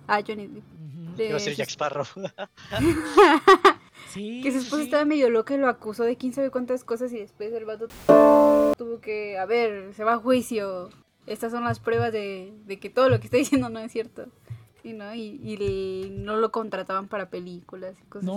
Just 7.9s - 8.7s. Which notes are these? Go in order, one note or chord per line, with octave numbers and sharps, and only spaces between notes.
A3 D4 A4 C5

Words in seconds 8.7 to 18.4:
tuvo que, a ver, se va a juicio. Estas son las pruebas de, de que todo lo que está diciendo no es cierto. Sí, ¿no? Y, no lo contrataban para películas y cosas así.